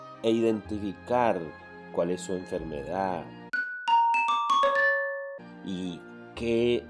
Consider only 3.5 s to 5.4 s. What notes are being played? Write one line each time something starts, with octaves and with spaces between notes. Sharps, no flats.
F#6
A#5
E7
D6
C#6
C#5
A6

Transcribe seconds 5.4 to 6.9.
y qué